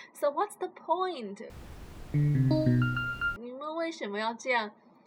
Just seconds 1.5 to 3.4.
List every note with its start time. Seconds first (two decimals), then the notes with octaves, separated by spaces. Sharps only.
2.14 D3
2.35 C3
2.51 D#4
2.66 B2
2.82 F6
2.97 F6
3.21 F6